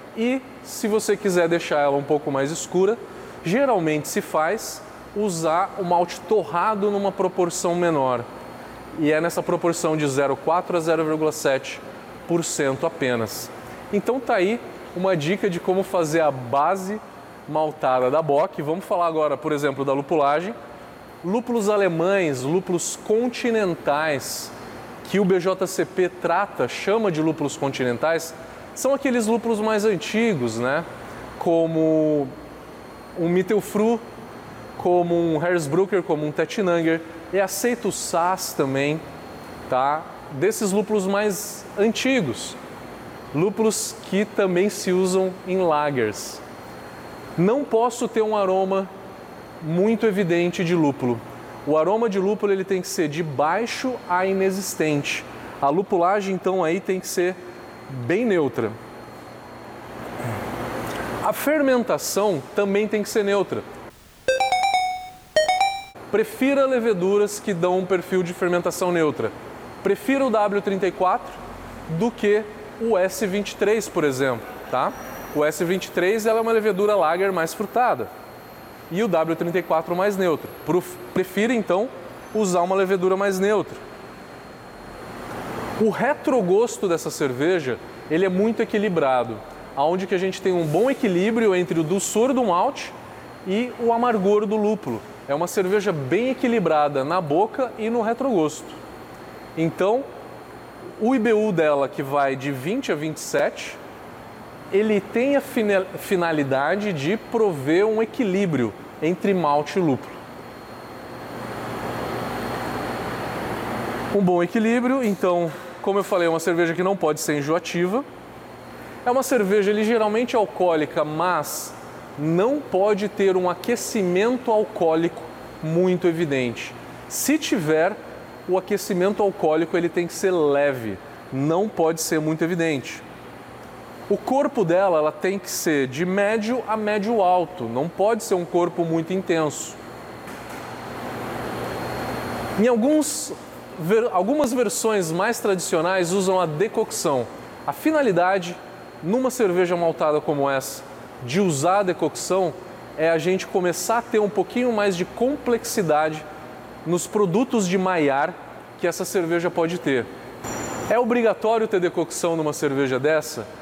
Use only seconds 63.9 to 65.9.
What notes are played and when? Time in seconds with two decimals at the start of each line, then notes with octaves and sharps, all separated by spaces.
64.28 C5
64.40 G5
64.52 F#5
64.63 G5
64.73 F#5
65.36 D#5
65.48 F#5
65.61 G5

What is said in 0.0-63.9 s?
e se você quiser deixar ela um pouco mais escura, geralmente se faz usar o malte torrado numa proporção menor. E é nessa proporção de 0,4 a 0,7% apenas. Então tá aí uma dica de como fazer a base maltada da Bock. Vamos falar agora, por exemplo, da lupulagem. Lúpulos alemães, lúpulos continentais, que o BJCP trata, chama de lúpulos continentais, são aqueles lúpulos mais antigos, né? Como um Mittelfru, como um Hersbrucker, como um Tettnanger, e aceito o Sass também, tá? Desses lúpulos mais antigos lúpulos que também se usam em lagers. Não posso ter um aroma muito evidente de lúpulo. O aroma de lúpulo ele tem que ser de baixo a inexistente. A lupulagem então aí tem que ser bem neutra. A fermentação também tem que ser neutra.